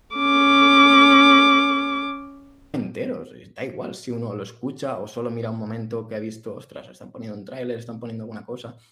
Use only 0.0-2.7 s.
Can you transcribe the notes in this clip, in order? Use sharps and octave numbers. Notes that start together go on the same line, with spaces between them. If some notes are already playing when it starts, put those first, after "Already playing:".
C#4 D6